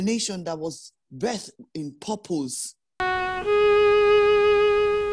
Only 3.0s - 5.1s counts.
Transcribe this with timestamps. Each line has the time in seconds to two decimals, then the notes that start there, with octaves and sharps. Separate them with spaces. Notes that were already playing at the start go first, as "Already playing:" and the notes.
Already playing: F#4
3.45 G#4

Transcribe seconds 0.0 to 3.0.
nation that was birthed in purpose